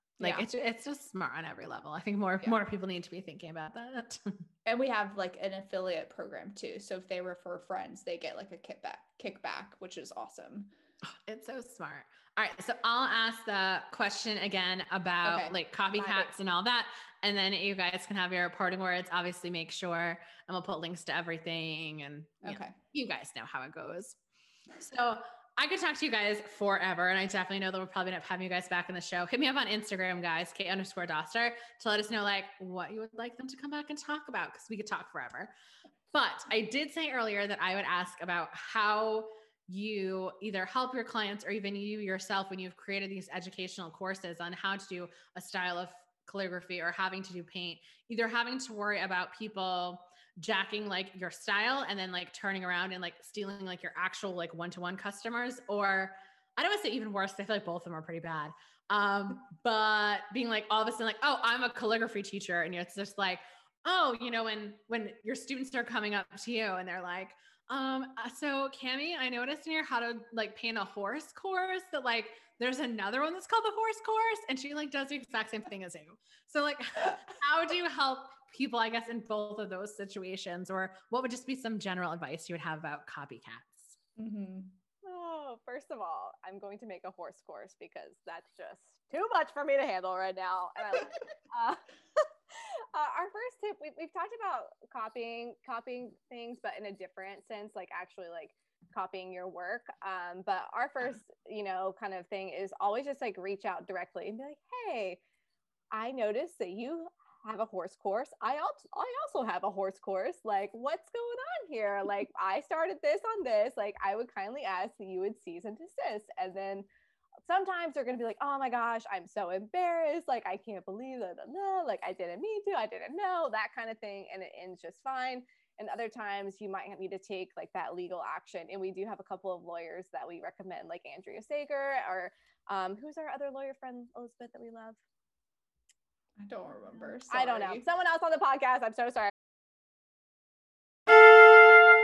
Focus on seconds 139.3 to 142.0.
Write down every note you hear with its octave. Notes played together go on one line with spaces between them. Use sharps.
A4 F5